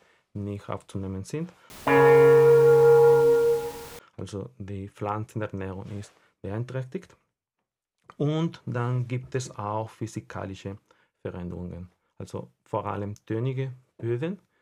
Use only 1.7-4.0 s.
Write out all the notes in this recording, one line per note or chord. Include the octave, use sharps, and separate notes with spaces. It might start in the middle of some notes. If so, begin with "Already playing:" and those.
C#3 A#4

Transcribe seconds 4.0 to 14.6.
Also die Pflanzenernährung ist beeinträchtigt. Und dann gibt es auch physikalische Veränderungen. Also vor allem tönige Böden